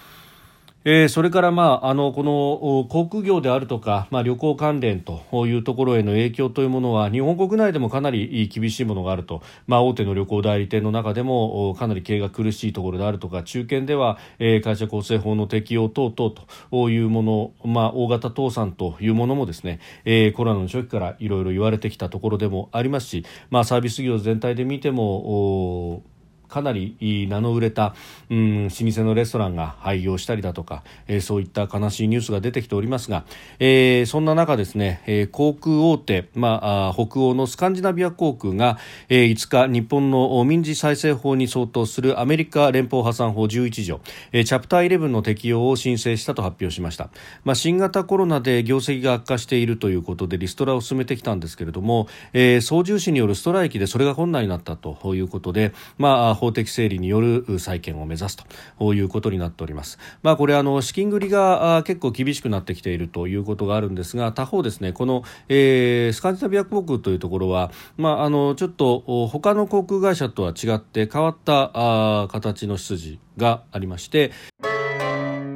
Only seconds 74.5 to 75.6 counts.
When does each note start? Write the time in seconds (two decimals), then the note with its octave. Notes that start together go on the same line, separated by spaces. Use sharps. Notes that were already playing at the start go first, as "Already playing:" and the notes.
74.63 C#3 A4 C#5 E5
75.00 E3 C4 D5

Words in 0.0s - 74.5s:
えー、それから、まあ、あのこの航空業であるとか、まあ、旅行関連というところへの影響というものは日本国内でもかなり厳しいものがあると、まあ、大手の旅行代理店の中でもかなり経営が苦しいところであるとか中堅では、えー、会社構成法の適用等々というもの、まあ、大型倒産というものもですね、えー、コロナの初期からいろいろ言われてきたところでもありますし、まあ、サービス業全体で見てもかなり名の売れた、うん、老舗のレストランが廃業したりだとか、えー、そういった悲しいニュースが出てきておりますが、えー、そんな中ですね、えー、航空大手、まあ、北欧のスカンジナビア航空が、えー、5日日本の民事再生法に相当するアメリカ連邦破産法11条、えー、チャプター11の適用を申請したと発表しました、まあ、新型コロナで業績が悪化しているということでリストラを進めてきたんですけれども、えー、操縦士によるストライキでそれが困難になったということで、まあ法的整理による再建を目指すということになっております。まあ、これあの資金繰りが結構厳しくなってきているということがあるんですが他方ですねこの、えー、スカンジナビア航空というところは、まあ、あのちょっと他の航空会社とは違って変わったあ形の出自がありまして、